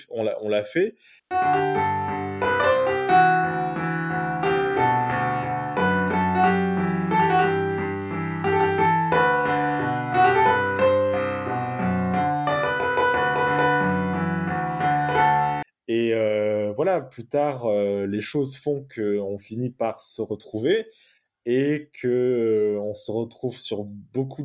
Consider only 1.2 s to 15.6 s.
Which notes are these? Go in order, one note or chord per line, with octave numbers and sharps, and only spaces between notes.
F#4
D3
G4
G2 A4
G2
C2 B4
D5
C5
C2
G4
E3 F#4
D2
E3
D2
C2 G4
B2 A4
D2
D2
F#2 B4
F#2 A4
F#4
F#2 G4
E3
E3 A4
G4
F#4
G2 G4
G2
E3
G2 G4
A4
G4
E3 A4
D2 B4
D3
B2
C2 F#4
G4
A4
G2 B4
G2 C5
C2
B2
F#2
D3
C2 D5
B4
C2 B4
B4
D2 B4
B4
D3
B4
F#2
E3
D2
D3
B4
D2 A4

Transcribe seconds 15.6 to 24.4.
Et euh, voilà, plus tard, euh, les choses font qu'on finit par se retrouver et que euh, on se retrouve sur beaucoup